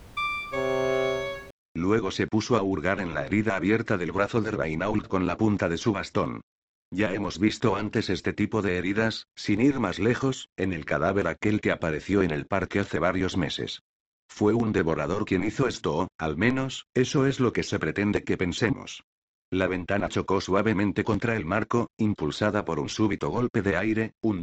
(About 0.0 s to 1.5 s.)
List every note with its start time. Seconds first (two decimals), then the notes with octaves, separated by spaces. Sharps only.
0.17 D6
0.53 C3 C#5